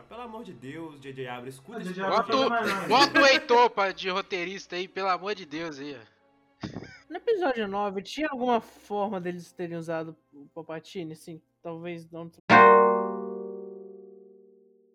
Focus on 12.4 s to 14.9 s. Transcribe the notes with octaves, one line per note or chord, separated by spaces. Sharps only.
G3 A#3 F#4 C5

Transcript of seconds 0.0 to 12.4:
Pelo amor de Deus, J.J. Abrams, escuta podcast. Abrams Bota, bota o Heitor pra- de roteirista aí, pelo amor de Deus aí. No episódio 9, tinha alguma forma deles terem usado o Palpatine, assim, talvez não de